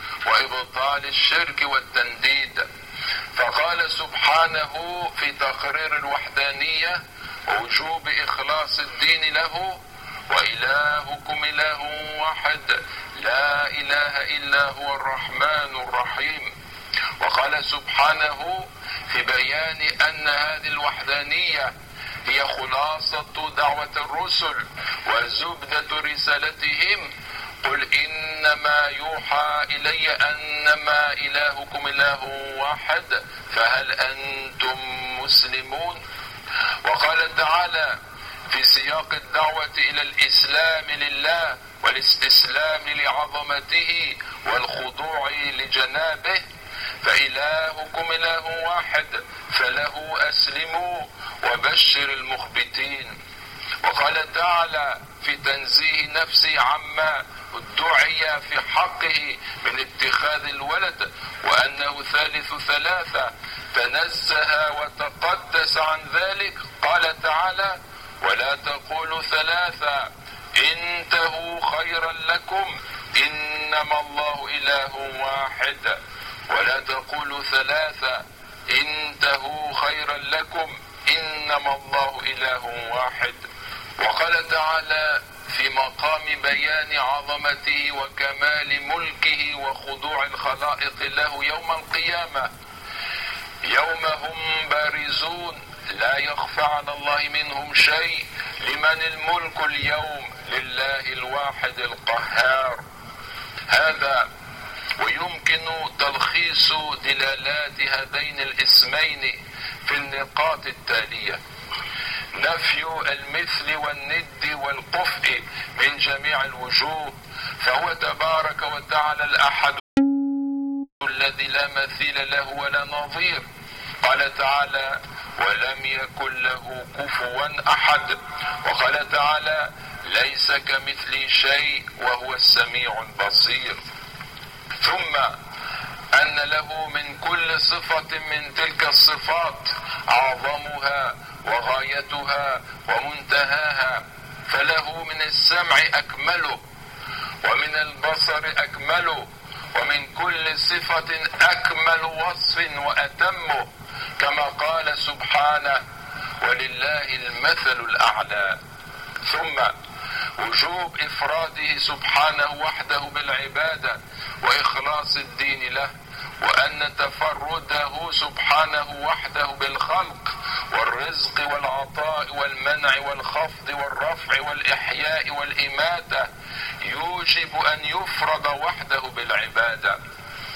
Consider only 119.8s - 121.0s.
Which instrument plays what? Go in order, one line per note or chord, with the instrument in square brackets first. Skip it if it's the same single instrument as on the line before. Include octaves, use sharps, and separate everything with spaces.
[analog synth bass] C#4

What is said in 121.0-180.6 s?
الذي لا مثيل له ولا نظير. قال تعالى ولم يكن له كفوا أحد وقال تعالى ليس كمثلي شيء وهو السميع البصير ثم أن له من كل صفة من تلك الصفات أعظمها وغايتها ومنتهاها فله من السمع أكمله ومن البصر أكمله ومن كل صفة أكمل وصف واتمه كما قال سبحانه ولله المثل الأعلى ثم وجوب إفراده سبحانه وحده بالعبادة وإخلاص الدين له وأن تفرده سبحانه وحده بالخلق والرزق والعطاء والمنع والخفض والرفع والإحياء والإماتة يوجب أن يفرض وحده بالعبادة.